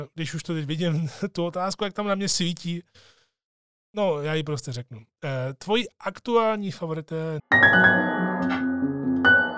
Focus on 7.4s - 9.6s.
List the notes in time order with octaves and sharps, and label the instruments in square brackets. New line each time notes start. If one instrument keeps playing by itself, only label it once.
[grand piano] B2 [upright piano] A#6
[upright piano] G#6
[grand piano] F#3 [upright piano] F#6
[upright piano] G#6
[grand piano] D#4
F#3
F2
F2
C#3
F2
[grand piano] B3 [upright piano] F#6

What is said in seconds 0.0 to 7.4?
když už to teď vidím, tu otázku, jak tam na mě svítí, no já ji prostě řeknu. Eh, tvoji aktuální favorité